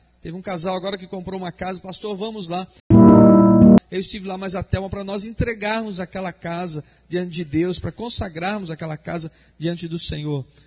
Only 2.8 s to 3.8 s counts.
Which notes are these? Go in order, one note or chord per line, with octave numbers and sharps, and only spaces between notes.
A#2 G3 A#3 E4
D#4
G3 A#3